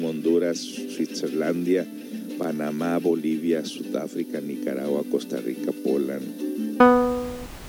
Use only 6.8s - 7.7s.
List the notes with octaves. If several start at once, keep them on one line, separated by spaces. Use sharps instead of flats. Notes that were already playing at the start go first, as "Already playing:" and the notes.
Already playing: B3